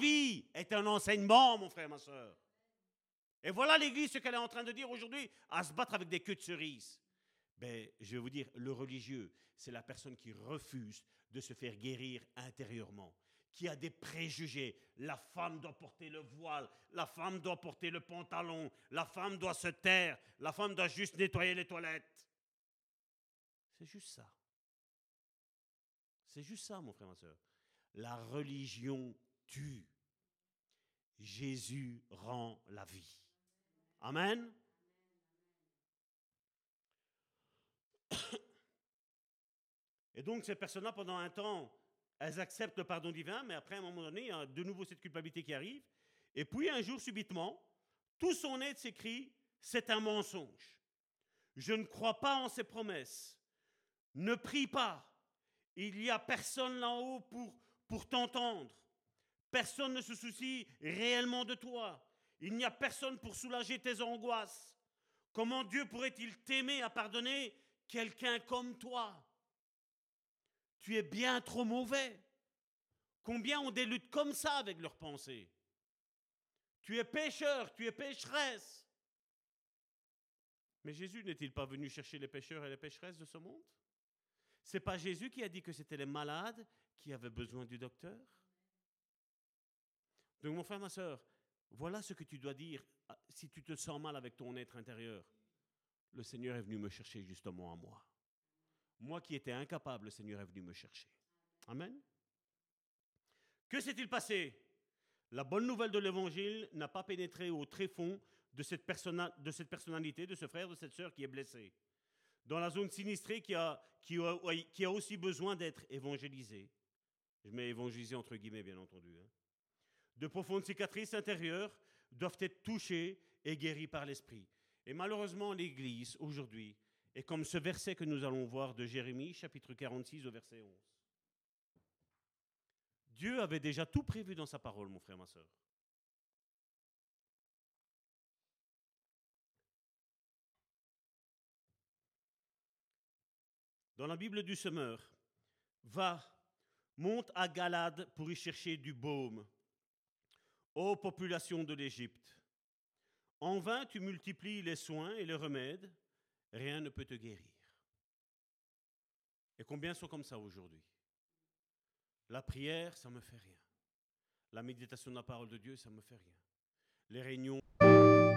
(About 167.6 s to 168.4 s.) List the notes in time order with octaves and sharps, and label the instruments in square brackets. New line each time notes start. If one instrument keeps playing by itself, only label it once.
[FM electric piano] A2 F3 A#3 D#4 G4 [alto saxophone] D5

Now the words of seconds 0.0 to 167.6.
vie est un enseignement, mon frère, ma soeur. Et voilà l'Église, ce qu'elle est en train de dire aujourd'hui, à se battre avec des queues de cerises. Ben, je vais vous dire, le religieux, c'est la personne qui refuse de se faire guérir intérieurement qui a des préjugés. La femme doit porter le voile, la femme doit porter le pantalon, la femme doit se taire, la femme doit juste nettoyer les toilettes. C'est juste ça. C'est juste ça, mon frère, ma soeur. La religion tue. Jésus rend la vie. Amen. Et donc ces personnes-là, pendant un temps, elles acceptent le pardon divin, mais après, à un moment donné, il y a de nouveau cette culpabilité qui arrive. Et puis, un jour, subitement, tout son être s'écrit C'est un mensonge. Je ne crois pas en ses promesses. Ne prie pas. Il n'y a personne là-haut pour, pour t'entendre. Personne ne se soucie réellement de toi. Il n'y a personne pour soulager tes angoisses. Comment Dieu pourrait-il t'aimer à pardonner quelqu'un comme toi? Tu es bien trop mauvais. Combien ont des luttes comme ça avec leurs pensées? Tu es pécheur, tu es pécheresse. Mais Jésus n'est-il pas venu chercher les pécheurs et les pécheresses de ce monde? C'est pas Jésus qui a dit que c'était les malades qui avaient besoin du docteur? Donc mon frère, ma soeur, voilà ce que tu dois dire ah, si tu te sens mal avec ton être intérieur. Le Seigneur est venu me chercher justement à moi. Moi qui étais incapable, le Seigneur est venu me chercher. Amen. Que s'est-il passé? La bonne nouvelle de l'Évangile n'a pas pénétré au tréfonds de cette, de cette personnalité, de ce frère, de cette sœur qui est blessé, dans la zone sinistrée qui a, aussi besoin d'être évangélisée. Je mets évangélisé entre guillemets, bien entendu. Hein. De profondes cicatrices intérieures doivent être touchées et guéries par l'Esprit. Et malheureusement, l'Église, aujourd'hui, est comme ce verset que nous allons voir de Jérémie, chapitre 46, au verset 11. Dieu avait déjà tout prévu dans sa parole, mon frère, ma soeur. Dans la Bible du semeur, va, monte à Galade pour y chercher du baume. Ô population de l'Égypte, en vain tu multiplies les soins et les remèdes, rien ne peut te guérir. Et combien sont comme ça aujourd'hui? La prière, ça ne me fait rien. La méditation de la parole de Dieu, ça ne me fait rien. Les réunions